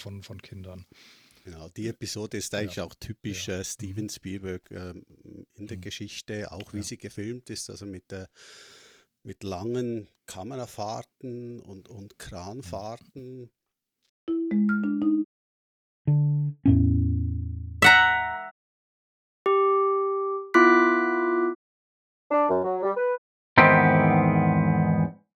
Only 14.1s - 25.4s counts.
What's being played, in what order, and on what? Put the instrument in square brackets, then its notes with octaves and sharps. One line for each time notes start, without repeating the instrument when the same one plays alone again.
[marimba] E4
G#3
F6
D4
D#4
[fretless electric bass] D3
E2 A2 C#4
[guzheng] E5 F#5 A#5
[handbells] G4
B3 E4 F4 D6 F#6 B6
[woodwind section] D4
F#2
F#3
G3
B4
[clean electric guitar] E2 G#2 D#3 B3 C4 G4